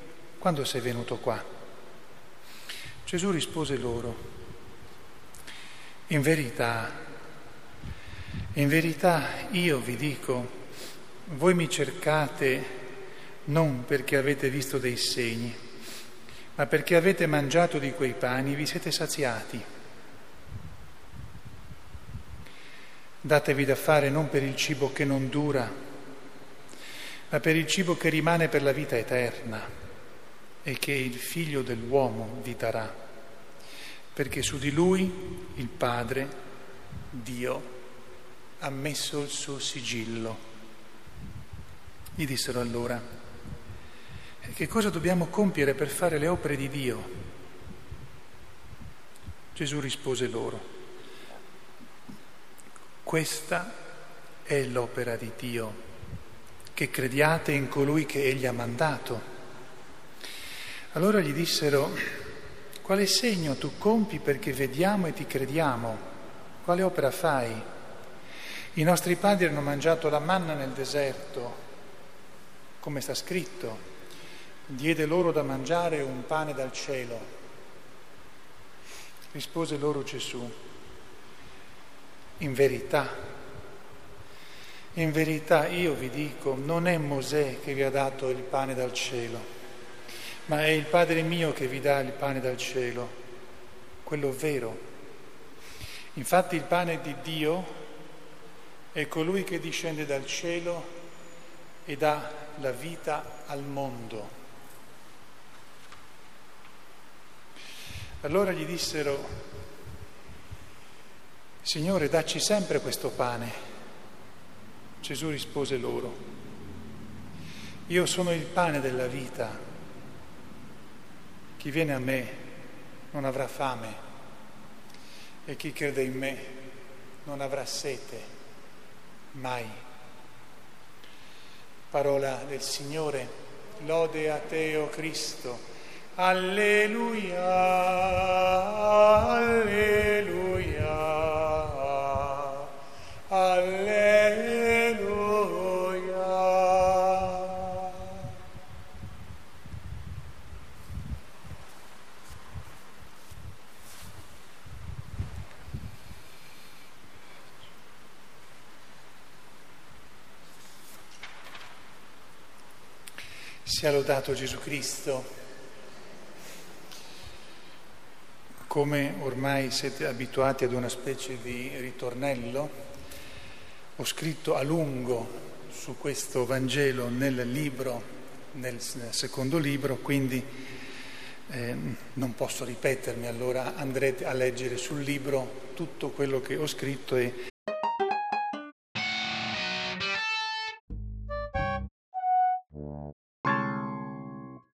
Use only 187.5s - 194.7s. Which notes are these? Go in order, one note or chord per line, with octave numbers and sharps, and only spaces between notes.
D#5
A#5
G4
G#5
G#5
D4
A2 F#5
F#3 D#5
G3
A4
G#1
D5
C2 G2 C#5 G5 C#6
F#5
D2
C2 D3 G#3 C#5 A5 C6 C#6 G#6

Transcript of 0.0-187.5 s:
quando sei venuto qua? Gesù rispose loro, in verità, in verità io vi dico, voi mi cercate non perché avete visto dei segni, ma perché avete mangiato di quei pani vi siete saziati. Datevi da fare non per il cibo che non dura, ma per il cibo che rimane per la vita eterna e che il figlio dell'uomo vi darà, perché su di lui il Padre, Dio, ha messo il suo sigillo. Gli dissero allora, che cosa dobbiamo compiere per fare le opere di Dio? Gesù rispose loro, questa è l'opera di Dio, che crediate in colui che Egli ha mandato. Allora gli dissero, quale segno tu compi perché vediamo e ti crediamo? Quale opera fai? I nostri padri hanno mangiato la manna nel deserto, come sta scritto, diede loro da mangiare un pane dal cielo. Rispose loro Gesù, in verità, in verità io vi dico, non è Mosè che vi ha dato il pane dal cielo ma è il Padre mio che vi dà il pane dal cielo, quello vero. Infatti il pane di Dio è colui che discende dal cielo e dà la vita al mondo. Allora gli dissero, Signore, dacci sempre questo pane. Gesù rispose loro, io sono il pane della vita. Chi viene a me non avrà fame e chi crede in me non avrà sete mai. Parola del Signore, lode a te, o oh Cristo. Alleluia, alleluia, alleluia. Sia lodato Gesù Cristo. Come ormai siete abituati ad una specie di ritornello, ho scritto a lungo su questo Vangelo nel libro, nel secondo libro, quindi eh, non posso ripetermi, allora andrete a leggere sul libro tutto quello che ho scritto e